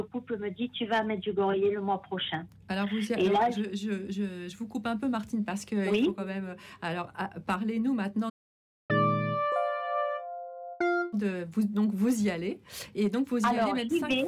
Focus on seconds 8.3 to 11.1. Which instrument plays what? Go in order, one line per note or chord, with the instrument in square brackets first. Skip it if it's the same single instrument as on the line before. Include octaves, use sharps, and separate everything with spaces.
[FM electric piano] A#2 D#3 G#3 [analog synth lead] D5
[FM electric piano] C5 F5
[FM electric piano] F4 [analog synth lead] F5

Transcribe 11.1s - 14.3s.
de. Vous, donc, vous y allez. Et donc, vous y allez même cinq